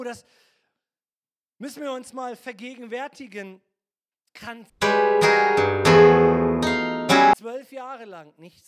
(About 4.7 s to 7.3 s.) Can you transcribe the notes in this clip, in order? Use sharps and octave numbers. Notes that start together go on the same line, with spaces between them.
G3 G#3 G4 B4 C#5
G3 D#4 F#4 G#4 A#4
G2
E2 F3 A3 F#4 G#4 B5
D#4 F5
F#3 G3 C#4 E4 F#4 G#4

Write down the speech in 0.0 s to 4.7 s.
das müssen wir uns mal vergegenwärtigen, kann